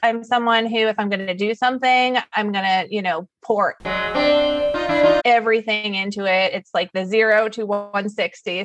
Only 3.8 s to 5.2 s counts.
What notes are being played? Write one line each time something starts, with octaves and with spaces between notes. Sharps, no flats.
F#3 G#3
C4 D4
D#4 F4
D4 E4
D#4 F4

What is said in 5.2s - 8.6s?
everything into it. It's like the zero to 160.